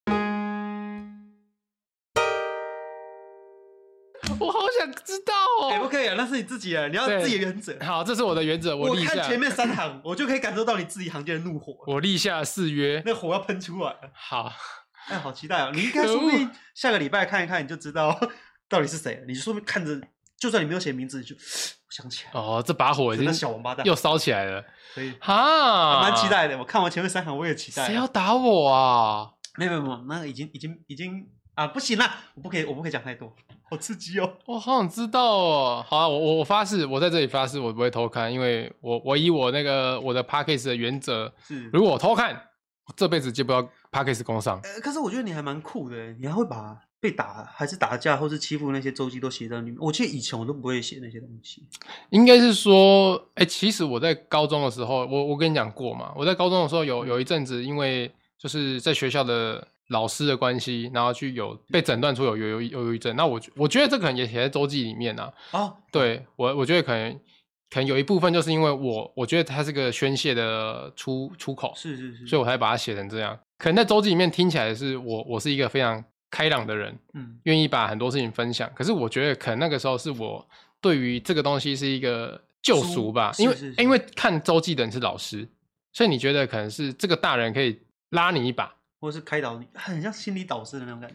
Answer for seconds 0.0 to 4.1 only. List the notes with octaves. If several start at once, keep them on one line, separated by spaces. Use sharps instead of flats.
G#3 G#4
G4 A#4 D#5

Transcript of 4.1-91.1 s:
我好想知道哦，哎，不可以啊，那是你自己啊，你要自己的原则。好，这是我的原则，我立下。我看前面三行，我就可以感受到你字里行间的怒火。我立下誓约，那火要喷出来。好，哎，好期待哦！你应该说不定下个礼拜看一看，你就知道到底是谁。你说不定看着，就算你没有写名字，你就想起来。哦，这把火已经小王八蛋又烧起来了。所以哈，蛮期待的。我看完前面三行，我也期待。谁要打我啊？没有没有，那个已经已经已经啊，不行啦，我不可以，我不可以讲太多，好刺激哦。我好想知道哦。好啊，我我我发誓，我在这里发誓，我不会偷看，因为我我以我那个我的 Podcast 的原则是，如果我偷看，我这辈子接不到 Podcast 工上。呃，可是我觉得你还蛮酷的，你还会把。被打还是打架，或是欺负那些周记都写在里面。我记得以前我都不会写那些东西。应该是说，哎、欸，其实我在高中的时候，我我跟你讲过嘛，我在高中的时候有有一阵子，因为就是在学校的老师的关系，然后去有被诊断出有有有忧郁症。那我我觉得这可能也写在周记里面啊。哦，对我我觉得可能可能有一部分就是因为我我觉得它是个宣泄的出出口，是是是，所以我才把它写成这样。可能在周记里面听起来是我我是一个非常。开朗的人，嗯，愿意把很多事情分享。可是我觉得，可能那个时候是我对于这个东西是一个救赎吧，因为因为看周记的人是老师，所以你觉得可能是这个大人可以拉你一把，或是开导你，很像心理导师的那种感觉。